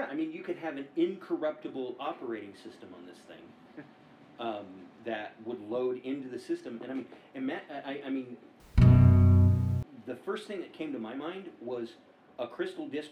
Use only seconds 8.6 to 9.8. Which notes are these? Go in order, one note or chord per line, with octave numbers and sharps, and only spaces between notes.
F#2 B2